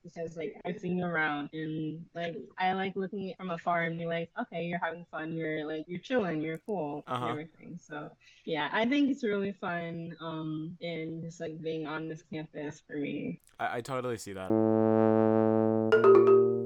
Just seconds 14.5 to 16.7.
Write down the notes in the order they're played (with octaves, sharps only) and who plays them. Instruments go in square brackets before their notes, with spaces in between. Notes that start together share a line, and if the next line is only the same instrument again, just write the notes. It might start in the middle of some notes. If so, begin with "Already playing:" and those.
Already playing: [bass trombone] A2 [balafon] E4
[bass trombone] A#2 [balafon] A4
[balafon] G4
F4
G4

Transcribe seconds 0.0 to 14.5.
because like I've seen you around and like I like looking from afar and be like, okay, you're having fun, you're like you're chilling, you're cool, and Uh-huh. everything. So yeah, I think it's really fun um and just like being on this campus for me. I, I totally see that.